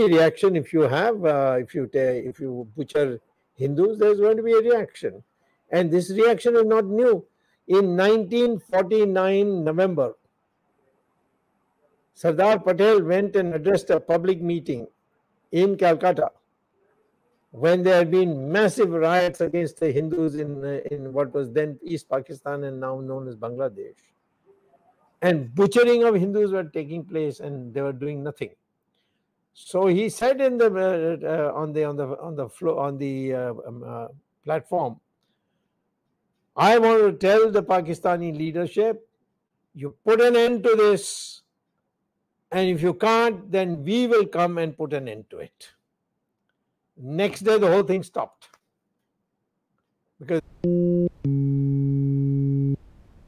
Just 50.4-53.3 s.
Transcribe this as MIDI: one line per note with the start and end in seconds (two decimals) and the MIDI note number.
50.64 51.07 53
51.25 52.74 49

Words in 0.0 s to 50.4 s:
reaction if you have uh, if you if you butcher Hindus. There's going to be a reaction, and this reaction is not new. In 1949 November, Sardar Patel went and addressed a public meeting in Calcutta. When there had been massive riots against the Hindus in, in what was then East Pakistan and now known as Bangladesh. And butchering of Hindus were taking place and they were doing nothing. So he said in the uh, on the on the on the floor on the uh, um, uh, platform, I want to tell the Pakistani leadership, you put an end to this, and if you can't, then we will come and put an end to it. Next day, the whole thing stopped because